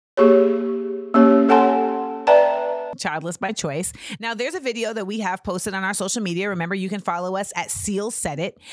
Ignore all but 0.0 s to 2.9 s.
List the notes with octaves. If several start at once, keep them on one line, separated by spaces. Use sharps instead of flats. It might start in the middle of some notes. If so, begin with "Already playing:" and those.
A#3 G4 G#4 C#5
A#3 C#4 G4 C#5
A4 C#5 F#5 G#5 A5 C6
B4 D5 E5 G5 A5 A#5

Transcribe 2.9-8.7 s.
childless by choice. Now, there's a video that we have posted on our social media. Remember, you can follow us at Seal Said It.